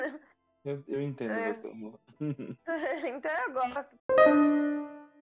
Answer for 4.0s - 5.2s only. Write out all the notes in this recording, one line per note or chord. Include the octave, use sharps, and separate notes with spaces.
C5
D#5
D4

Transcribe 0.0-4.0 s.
Eu, eu entendo É. você, amor. então eu gosto.